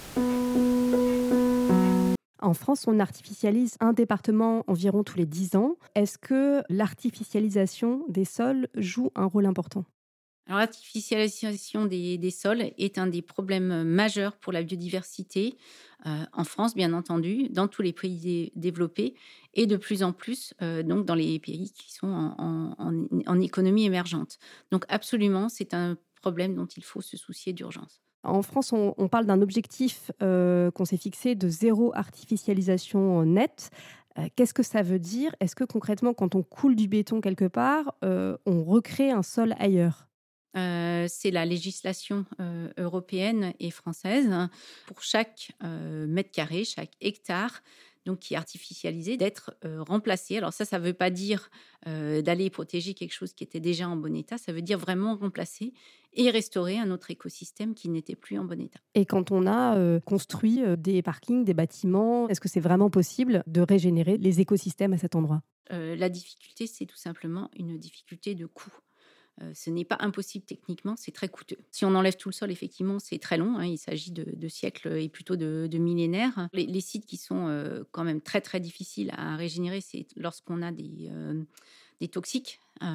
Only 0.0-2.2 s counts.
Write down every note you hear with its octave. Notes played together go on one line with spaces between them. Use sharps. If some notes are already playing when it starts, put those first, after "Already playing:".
B3
B3
B4
B3
F#3